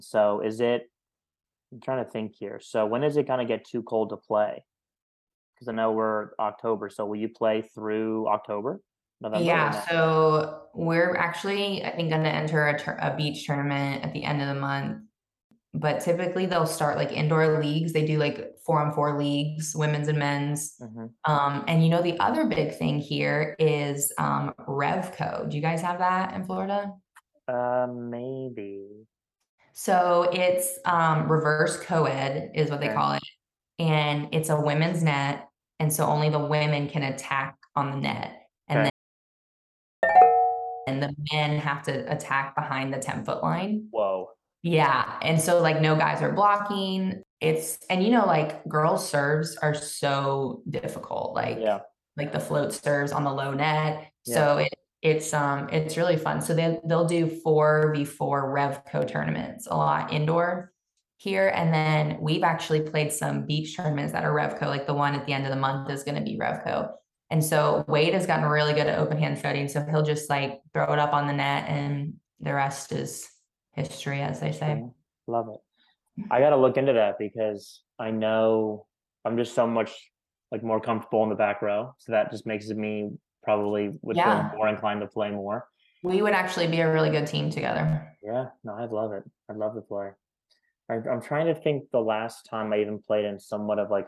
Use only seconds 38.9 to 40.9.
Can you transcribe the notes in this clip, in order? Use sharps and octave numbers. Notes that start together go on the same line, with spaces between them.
E5
G#5
F#5
A#4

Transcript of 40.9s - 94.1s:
then the men have to attack behind the ten foot line. Whoa. Yeah. And so like no guys are blocking. It's and you know, like girls serves are so difficult. Like Yeah. like the float serves on the low net. So it it's um it's really fun. So they they'll do four v four Revco tournaments a lot indoor here. And then we've actually played some beach tournaments that are Revco, like the one at the end of the month is gonna be Revco. And so Wade has gotten really good at open hand floating. So he'll just like throw it up on the net and the rest is history, as they say. Love it. I got to look into that because I know I'm just so much like more comfortable in the back row. So that just makes me probably would Yeah. feel more inclined to play more. We would actually be a really good team together. Yeah, no, I'd love it. I'd love to play. I, I'm trying to think the last time I even played in somewhat of like